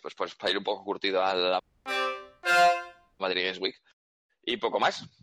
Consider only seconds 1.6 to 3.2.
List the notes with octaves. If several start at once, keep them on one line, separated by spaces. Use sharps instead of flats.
C4 G4 D5
F4 C5 F5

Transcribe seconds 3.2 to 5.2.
Madrid Games Week. Y poco más.